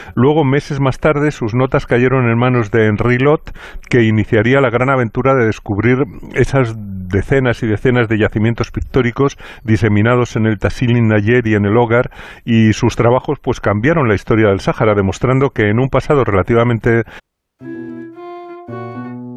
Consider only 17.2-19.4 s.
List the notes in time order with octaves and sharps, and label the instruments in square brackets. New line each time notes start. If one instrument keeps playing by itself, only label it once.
[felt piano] C3 [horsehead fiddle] E4
[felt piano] B2
B2
[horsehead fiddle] F4
[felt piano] A#2 [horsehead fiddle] F#4
[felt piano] B2